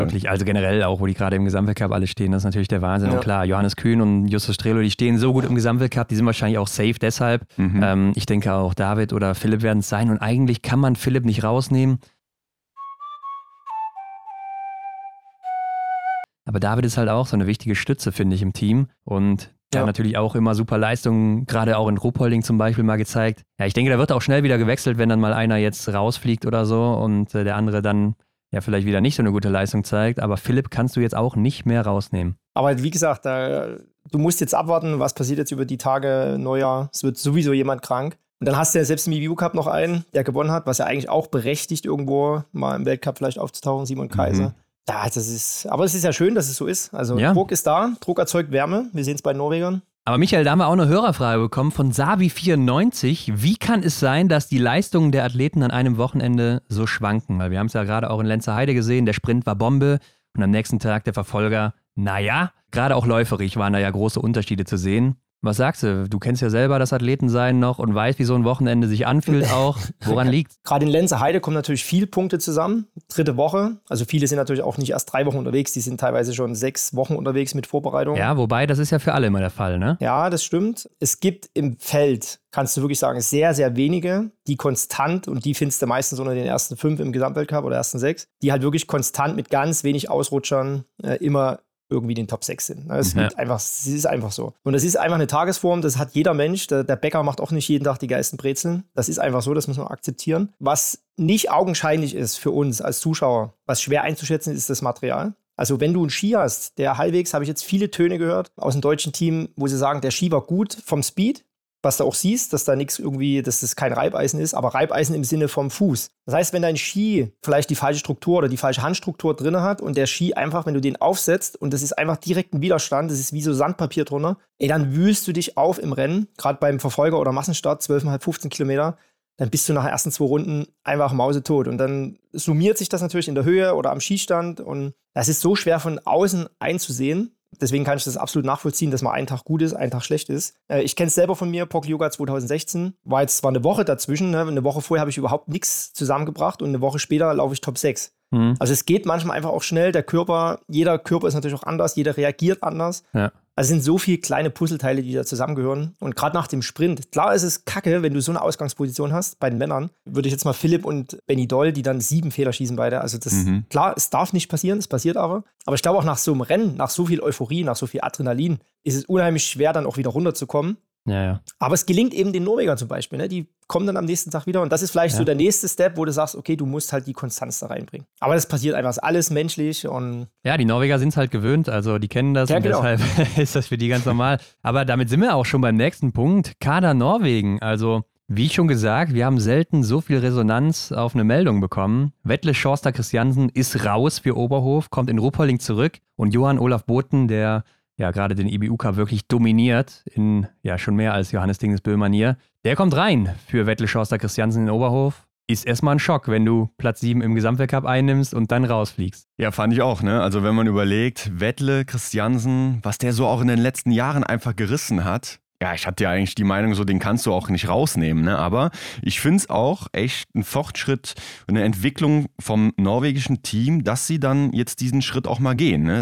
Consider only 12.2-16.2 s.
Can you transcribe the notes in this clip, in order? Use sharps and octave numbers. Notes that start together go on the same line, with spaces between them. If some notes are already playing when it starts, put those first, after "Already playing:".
C#6
D6
C#6
C#6
A5
G5
A5
G5
F#5